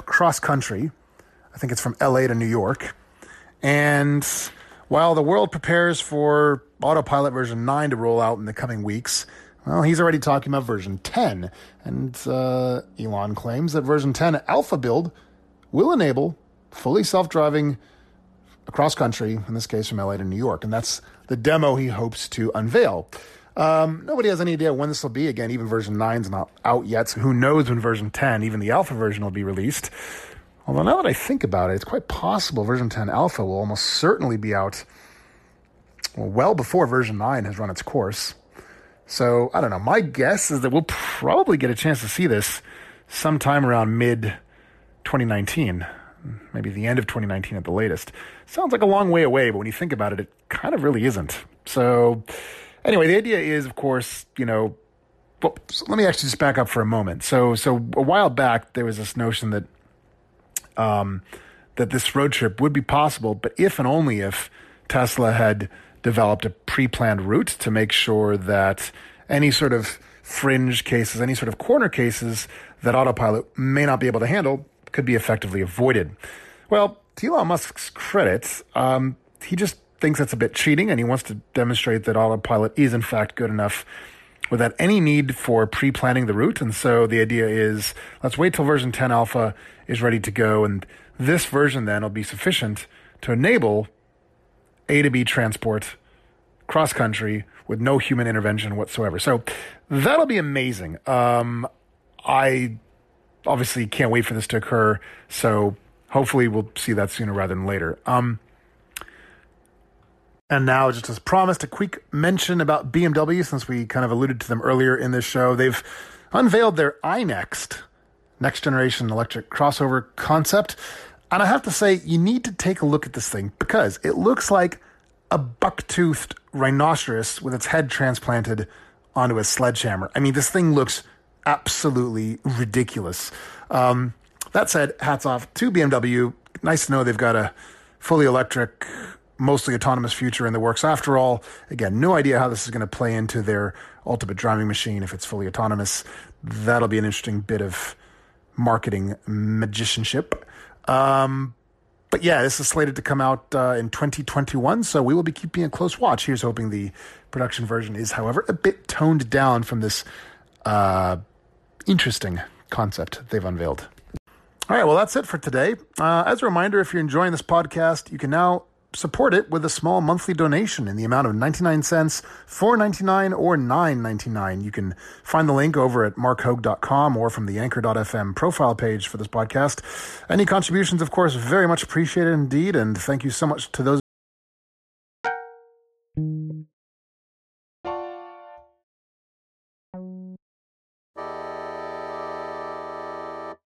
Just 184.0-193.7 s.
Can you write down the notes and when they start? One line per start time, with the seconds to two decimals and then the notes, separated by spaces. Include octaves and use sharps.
185.25 A#4 F#5 G5
186.17 D#3
187.85 F4 D5 F5 F#5 A5 C#6
189.94 F#3
191.17 E2 E4 G4 A4 D5 D#5